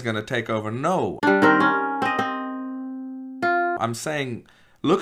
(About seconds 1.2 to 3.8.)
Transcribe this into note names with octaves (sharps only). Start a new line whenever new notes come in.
G3 D4
D#3 C4 A#4
C#4
C4 D#5
C4
F4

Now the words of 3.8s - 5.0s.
I'm saying look